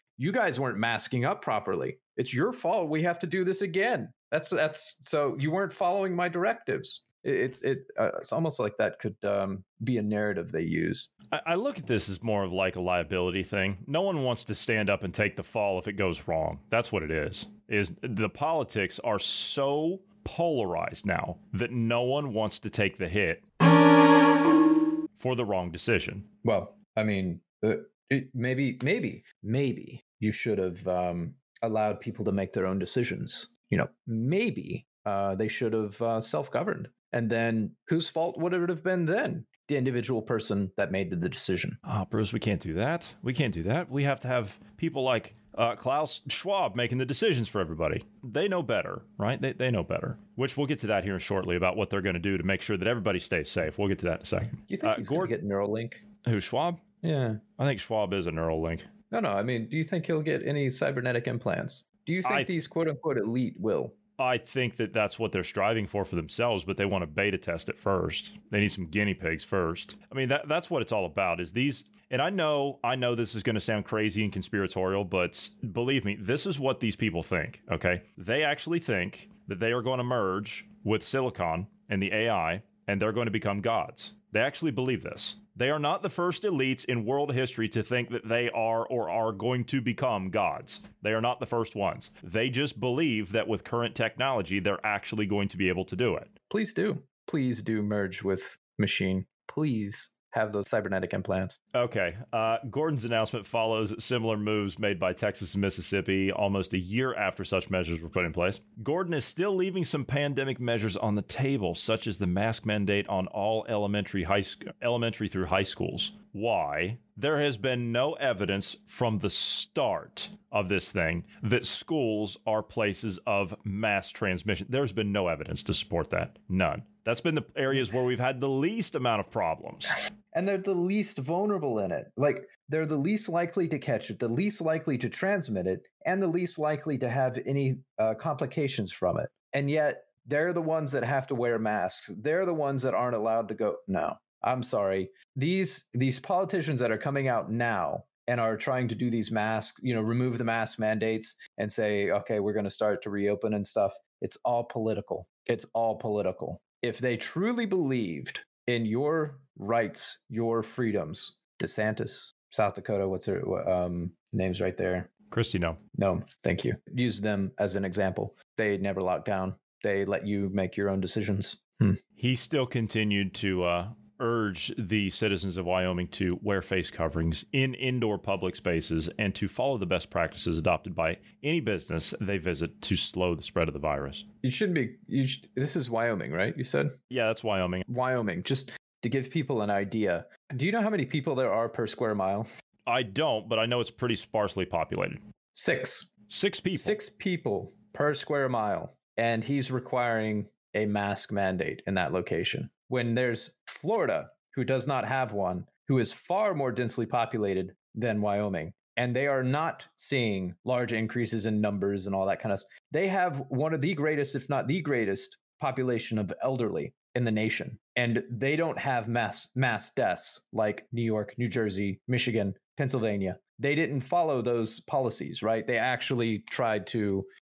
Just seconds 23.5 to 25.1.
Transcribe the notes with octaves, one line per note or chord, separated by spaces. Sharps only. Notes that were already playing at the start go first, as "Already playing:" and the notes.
E3 C#4 D4 A#4
D#4 E4